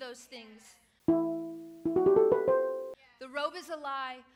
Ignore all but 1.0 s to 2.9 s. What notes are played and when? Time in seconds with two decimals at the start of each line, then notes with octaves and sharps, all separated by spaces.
1.08 E4
1.86 E4
1.96 F#4
2.06 G4
2.16 A4
2.32 B4
2.48 C5